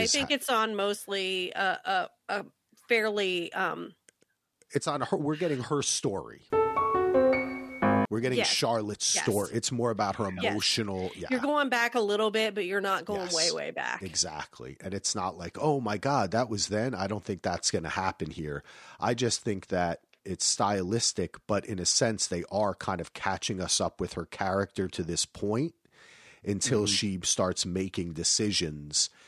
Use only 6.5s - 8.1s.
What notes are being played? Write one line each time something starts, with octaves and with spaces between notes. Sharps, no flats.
A4
C#6
F#4
C4
C#7
G#1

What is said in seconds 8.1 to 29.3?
We're getting Yes. Charlotte's Yes. story. It's more about her Yes. emotional. Yeah. you're going back a little bit, but you're not going Yes. way way back. Exactly. And it's not like, oh my God, that was then. I don't think that's going to happen here. I just think that it's stylistic, but in a sense, they are kind of catching us up with her character to this point until she starts making decisions